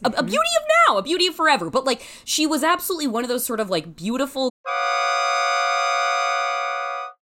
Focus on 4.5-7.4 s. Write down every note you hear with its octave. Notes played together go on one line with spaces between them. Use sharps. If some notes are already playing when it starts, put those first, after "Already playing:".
B4 C#5 F5 F#5 D6 D#6